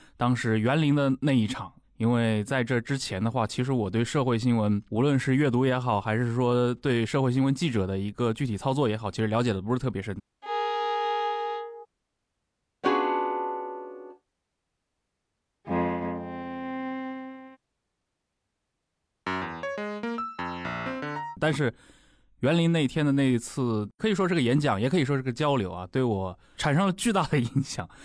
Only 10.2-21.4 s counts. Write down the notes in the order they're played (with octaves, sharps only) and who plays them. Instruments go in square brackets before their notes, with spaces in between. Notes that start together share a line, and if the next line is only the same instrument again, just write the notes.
[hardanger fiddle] G#4 A#4
[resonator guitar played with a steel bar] B3 C#4 D4 F4 F#4 G#4
[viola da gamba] F2 G#3
C4
[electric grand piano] F#2
E2
C#5
G#3
A#3
E6
F2
A#1
C4
D3
A#5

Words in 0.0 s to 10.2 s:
当时园林的那一场，因为在这之前的话，其实我对社会新闻，无论是阅读也好，还是说对社会新闻记者的一个具体操作也好，其实了解的不是特别深。